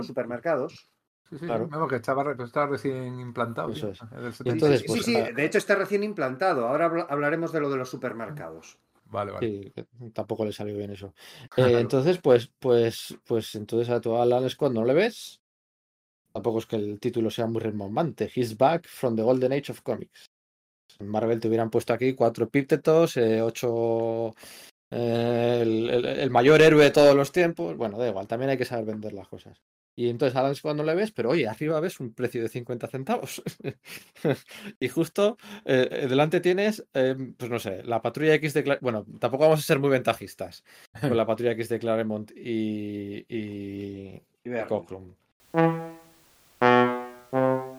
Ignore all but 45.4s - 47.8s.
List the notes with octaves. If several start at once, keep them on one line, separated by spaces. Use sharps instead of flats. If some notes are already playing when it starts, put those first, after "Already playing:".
E3
B2
C3